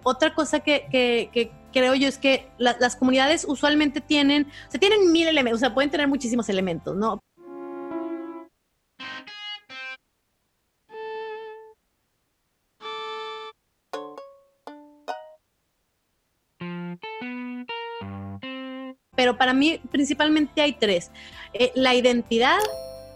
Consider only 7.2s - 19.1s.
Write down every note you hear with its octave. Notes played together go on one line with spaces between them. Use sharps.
C#4 F4
E4
C4 D#4
G#4
C4
A4
A4 D6
D3 C5 C#5
C#5
D4
D#5 F#5 A#5
F3
A4
B3
A#4
G2
C4